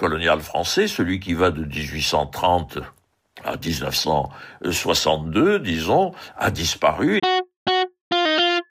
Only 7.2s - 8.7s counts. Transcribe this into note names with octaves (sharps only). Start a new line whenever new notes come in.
F#4
F#4
F4
D#4
F4